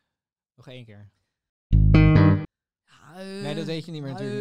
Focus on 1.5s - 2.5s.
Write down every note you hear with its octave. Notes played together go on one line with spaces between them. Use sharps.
G#1
D#3
G2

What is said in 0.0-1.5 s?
Nog één keer.